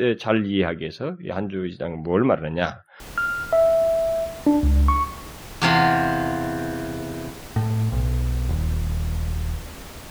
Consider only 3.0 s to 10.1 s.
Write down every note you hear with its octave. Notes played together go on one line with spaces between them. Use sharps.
F6
E5
D4
C#2
C#6
E2 C3 F4 C6
A2
B1
D#1